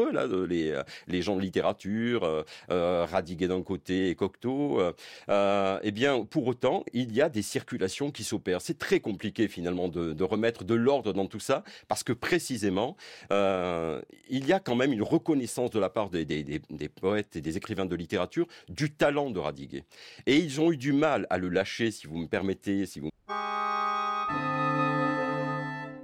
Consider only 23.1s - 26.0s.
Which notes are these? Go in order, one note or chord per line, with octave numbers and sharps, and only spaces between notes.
G#3 G4 C#6 D#6
D3 C4 E5 A5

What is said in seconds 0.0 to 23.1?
eux, là, les, euh, les gens de littérature, euh, euh Radiguet d'un côté et Cocteau. Euh, eh bien, pour autant, il y a des circulations qui s'opèrent. C'est très compliqué finalement de, de remettre de l'ordre dans tout ça, parce que précisément, il y a quand même une reconnaissance de la part des, des poètes et des écrivains de littérature du talent de Radiguet. Et ils ont eu du mal à le lâcher, si vous me permettez, si vous